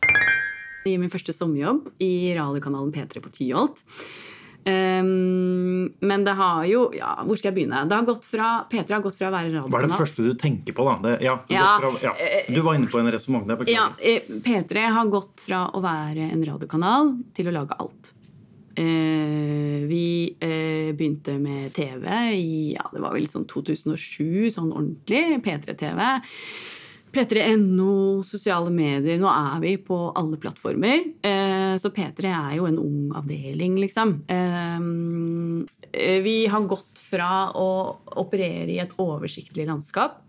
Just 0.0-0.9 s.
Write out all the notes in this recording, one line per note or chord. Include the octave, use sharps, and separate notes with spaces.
C7
D7
G#6
A#6
G6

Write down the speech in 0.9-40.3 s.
i min første sommerjobb i radiokanalen P3 på Tyholt. Um, men det har jo ja, Hvor skal jeg begynne? Det har gått fra, P3 har gått fra å være Hva er det radiokanal første du tenker på, da? Det, ja, du, Ja, fra, ja. du var inne på en resonnement der. Ja, Beklager. eh, P3 har gått fra å være en radiokanal til å lage alt. Uh, vi uh, begynte med TV i ja, det var vel sånn 2007, sånn ordentlig. P3-TV. P3.no, sosiale medier. Nå er vi på alle plattformer. Eh, Eh, Så P3 er jo en ung avdeling, liksom. Eh, Vi har gått fra å operere i et oversiktlig landskap.